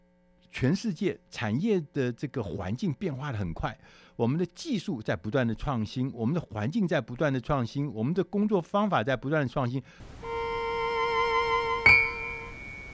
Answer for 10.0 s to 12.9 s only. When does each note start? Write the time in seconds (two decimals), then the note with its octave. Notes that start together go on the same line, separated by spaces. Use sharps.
10.24 A#4 C6
11.86 C#7 D7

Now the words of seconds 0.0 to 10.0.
全世界产业的这个环境变化的很快，我们的技术在不断的创新，我们的环境在不断的创新，我们的工作方法在不断的创新，